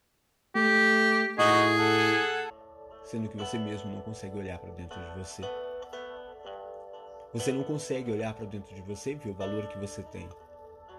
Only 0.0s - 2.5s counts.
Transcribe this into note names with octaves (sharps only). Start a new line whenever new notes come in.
A3 G4
A2 D#4 F#4 G#4 D#5
A4 F#5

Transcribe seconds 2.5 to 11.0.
sendo que você mesmo não consegue olhar para dentro de você. Você não consegue olhar para dentro de você e ver o valor que você tem,